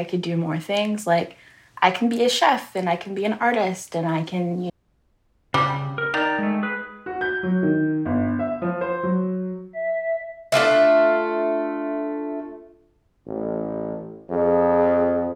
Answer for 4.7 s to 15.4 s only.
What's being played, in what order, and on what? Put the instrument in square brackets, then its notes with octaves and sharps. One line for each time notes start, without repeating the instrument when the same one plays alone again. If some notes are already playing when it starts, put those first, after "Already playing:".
[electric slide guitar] C#3 [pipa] G3
[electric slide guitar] A#4
[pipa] D#3 [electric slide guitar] D5 A#5
[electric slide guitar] G#3 A3
G#4 B4
[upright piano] F#4
G6
F#3
D#3
G1
E5
F3
C5
F#3
[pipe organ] E5
[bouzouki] A3 D4 F4 E5
[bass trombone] A1
[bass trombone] F2 [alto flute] G#4